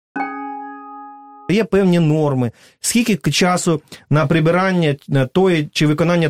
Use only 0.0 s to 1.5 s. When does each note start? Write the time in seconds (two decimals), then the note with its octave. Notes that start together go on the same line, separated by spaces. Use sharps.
0.16 C#4 G#4 G5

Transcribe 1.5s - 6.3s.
є певні норми, скільки часу на прибирання тої чи виконання